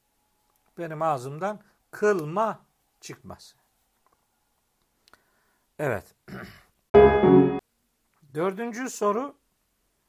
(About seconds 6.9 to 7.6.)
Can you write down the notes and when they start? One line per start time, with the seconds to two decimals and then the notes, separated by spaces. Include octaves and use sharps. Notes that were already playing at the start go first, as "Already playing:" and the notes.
6.94 C#2 G#4
7.23 C#3 F#3